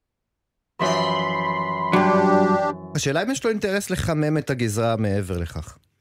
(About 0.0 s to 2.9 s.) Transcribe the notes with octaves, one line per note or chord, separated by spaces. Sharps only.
F#2 E3 F3 B5 C6
G2 F#3 D4 G4